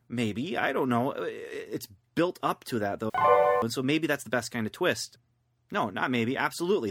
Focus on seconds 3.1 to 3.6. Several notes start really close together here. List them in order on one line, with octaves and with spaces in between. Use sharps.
F#5 C6 A5 D5 B4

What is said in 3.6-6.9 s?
And so maybe that's the best kind of twist. No, not maybe. Absolutely.